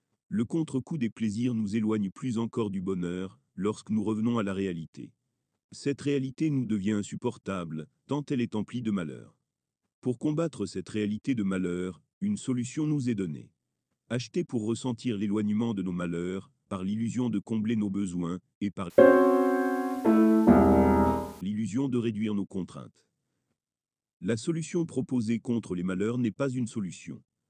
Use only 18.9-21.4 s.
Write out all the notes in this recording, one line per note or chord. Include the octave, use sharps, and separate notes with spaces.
C4 C#4 F#4 C5 C#5
A3 E4
E1 C2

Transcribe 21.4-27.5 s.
l'illusion de réduire nos contraintes. La solution proposée contre les malheurs n'est pas une solution.